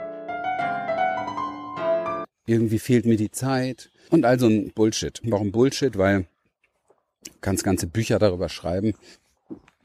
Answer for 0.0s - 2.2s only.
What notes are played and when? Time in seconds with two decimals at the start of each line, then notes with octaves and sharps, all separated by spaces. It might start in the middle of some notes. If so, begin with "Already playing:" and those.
Already playing: D3 F3 G#3 E5
0.28 F5
0.44 F#5
0.59 E2 C#3 G#3 C4 F5
0.88 E5
0.98 F#5
1.17 B5
1.27 B5
1.37 C6
1.76 F3 A3 C#4 E4
2.06 D6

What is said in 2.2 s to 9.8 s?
irgendwie fehlt mir die Zeit. Und also ein Bullshit. Warum Bullshit? Weil kannst ganze Bücher darüber schreiben.